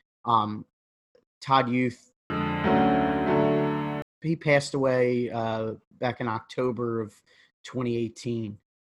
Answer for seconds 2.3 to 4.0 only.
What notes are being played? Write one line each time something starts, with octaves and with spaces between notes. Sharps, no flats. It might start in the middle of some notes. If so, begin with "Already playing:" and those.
Already playing: F2 D3 G#3
D2 D3 F#3 C#4 F#4
D3 F#3 A3